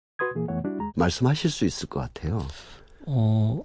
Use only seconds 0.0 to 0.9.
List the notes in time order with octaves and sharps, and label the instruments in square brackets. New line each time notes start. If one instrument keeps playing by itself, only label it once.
[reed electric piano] F#4 B4 C6 D#6 G#6
A#2 E3 A#3 G#4
F2 E3 A3 B3 C#5 F#5
G3 D4 E4 F#4
D#2 G#3 A#5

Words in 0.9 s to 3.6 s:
말씀하실 수 있을 것 같아요. 어